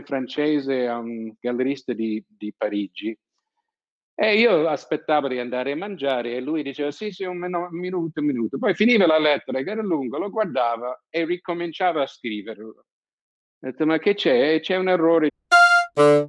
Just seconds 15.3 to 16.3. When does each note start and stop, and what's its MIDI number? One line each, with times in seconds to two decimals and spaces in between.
15.51 15.81 77
15.98 16.18 50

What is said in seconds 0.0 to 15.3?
francese a un gallerista di, di Parigi. E io aspettavo di andare a mangiare e lui diceva sì, sì, un, minuto, un minuto. Poi finiva la lettera, che era lunga, lo guardava e ricominciava a scriverlo. Ho detto, ma che c'è? C'è un errore